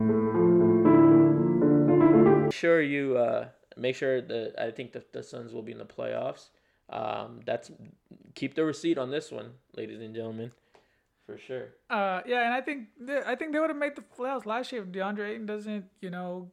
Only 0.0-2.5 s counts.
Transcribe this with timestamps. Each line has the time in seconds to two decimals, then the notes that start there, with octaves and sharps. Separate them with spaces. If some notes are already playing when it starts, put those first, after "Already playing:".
Already playing: A2
0.09 A3
0.34 F3
0.60 A2
0.85 D3 E4
1.11 A#3
1.36 F3
1.62 D3
1.88 D3 F4
2.00 E4
2.13 A3 F4
2.26 G4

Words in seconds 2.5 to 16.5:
sure you uh make sure that I think the, the Suns will be in the playoffs. Um, that's keep the receipt on this one, ladies and gentlemen, for sure. Uh, yeah, and I think they, I think they would have made the playoffs last year if DeAndre Ayton doesn't, you know,